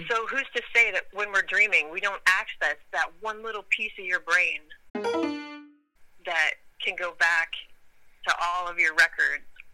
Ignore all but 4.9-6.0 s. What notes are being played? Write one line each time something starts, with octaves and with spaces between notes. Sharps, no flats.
G#3
A#4
E4
D4